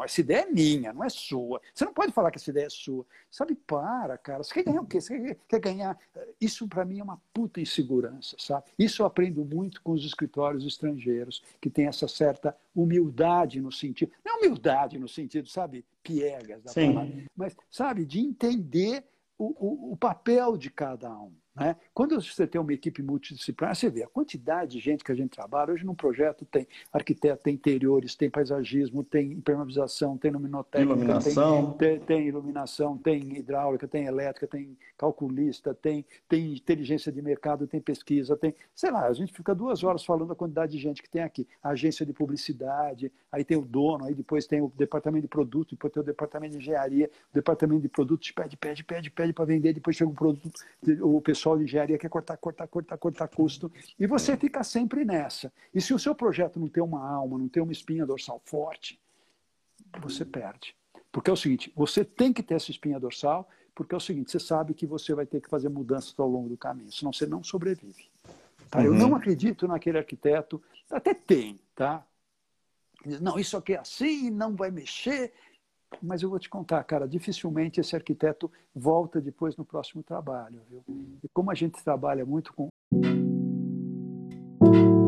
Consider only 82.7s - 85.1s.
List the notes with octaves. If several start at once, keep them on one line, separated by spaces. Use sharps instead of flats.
C#3 F#3 B3 F#4
A2 F#3 A3 E4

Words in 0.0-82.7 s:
essa ideia é minha, não é sua. Você não pode falar que essa ideia é sua. Sabe? Para, cara. Você quer ganhar o quê? Você quer ganhar. Isso para mim é uma puta insegurança, sabe? Isso eu aprendo muito com os escritórios estrangeiros, que tem essa certa humildade no sentido. Não humildade no sentido, sabe? Piegas da Sim. palavra, mas, sabe, de entender o, o, o papel de cada um. Né? Quando você tem uma equipe multidisciplinar, você vê a quantidade de gente que a gente trabalha. Hoje, num projeto, tem arquiteto, tem interiores, tem paisagismo, tem impermeabilização, tem luminotécnica, iluminação. Tem, tem, tem, iluminação, tem hidráulica, tem elétrica, tem calculista, tem, tem inteligência de mercado, tem pesquisa, tem. Sei lá, a gente fica duas horas falando a quantidade de gente que tem aqui. A agência de publicidade, aí tem o dono, aí depois tem o departamento de produto, depois tem o departamento de engenharia, o departamento de produtos pede, pede, pede, pede para vender, depois chega o produto, o pessoal de engenharia quer cortar, cortar, cortar, cortar custo. E você fica sempre nessa. E se o seu projeto não tem uma alma, não tem uma espinha dorsal forte, você perde. Porque é o seguinte, você tem que ter essa espinha dorsal, porque é o seguinte, você sabe que você vai ter que fazer mudanças ao longo do caminho, senão você não sobrevive. Tá? Uhum. Eu não acredito naquele arquiteto, até tem, tá? Não, isso aqui é assim, não vai mexer, mas eu vou te contar, cara, dificilmente esse arquiteto volta depois no próximo trabalho, viu? E como a gente trabalha muito com,